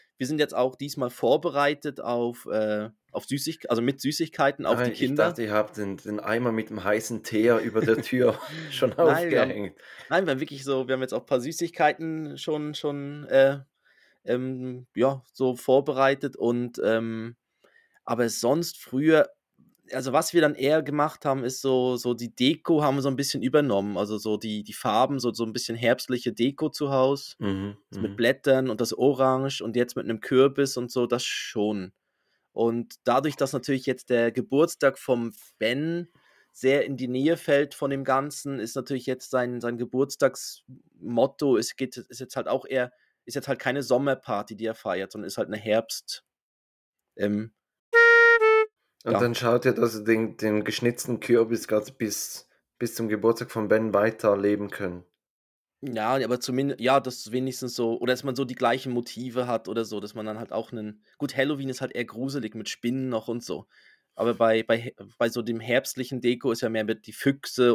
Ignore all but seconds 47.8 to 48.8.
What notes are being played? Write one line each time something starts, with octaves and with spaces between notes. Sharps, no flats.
A#4
A4